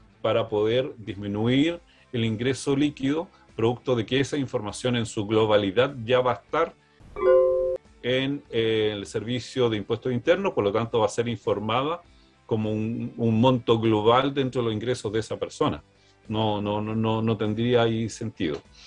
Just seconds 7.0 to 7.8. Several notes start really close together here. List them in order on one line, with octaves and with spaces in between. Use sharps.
G#4 F#4 C5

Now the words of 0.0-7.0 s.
para poder disminuir el ingreso líquido, producto de que esa información en su globalidad ya va a estar